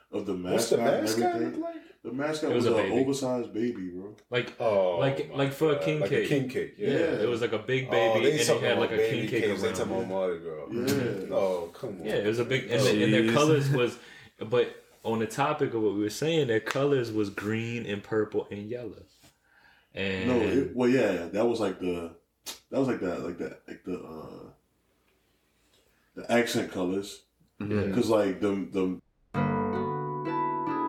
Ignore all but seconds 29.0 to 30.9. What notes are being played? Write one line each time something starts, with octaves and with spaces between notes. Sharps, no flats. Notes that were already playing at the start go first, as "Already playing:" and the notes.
G1 A#3 B4
B3 F#4
E4 B4 A5
D4 E4 G#4